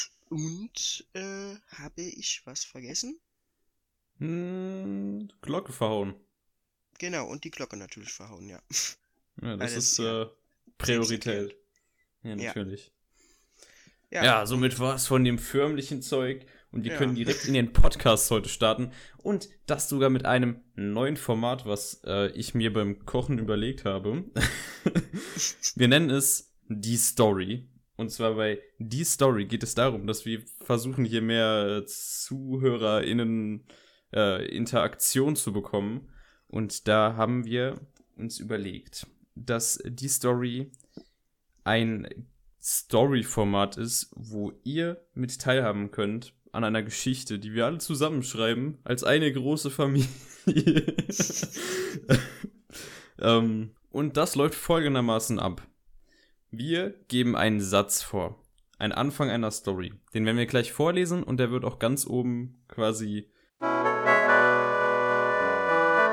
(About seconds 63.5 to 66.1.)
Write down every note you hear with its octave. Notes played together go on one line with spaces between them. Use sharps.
B2 C#4 E4
A4 C#5
G#3
C#5 E5
B2
B4 D5
G#3
B2
G#3
F#2
E3
A3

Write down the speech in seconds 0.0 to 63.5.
Und äh, habe ich was vergessen? Hm, Glocke verhauen. Genau, und die Glocke natürlich verhauen, ja. Ja, das Alles, ist ja. äh, Priorität. Ja, Ja. natürlich. Ja, somit war es von dem förmlichen Zeug und wir Ja. können direkt in den Podcast heute starten und das sogar mit einem neuen Format, was äh, ich mir beim Kochen überlegt habe. wir nennen es Die Story. Und zwar bei Die Story geht es darum, dass wir versuchen, hier mehr äh, ZuhörerInnen äh, Interaktion zu bekommen. Und da haben wir uns überlegt, dass Die Story ein Story-Format ist, wo ihr mit teilhaben könnt an einer Geschichte, die wir alle zusammenschreiben, als eine große Familie. ähm, und das läuft folgendermaßen ab. Wir geben einen Satz vor. Ein Anfang einer Story. Den werden wir gleich vorlesen und der wird auch ganz oben quasi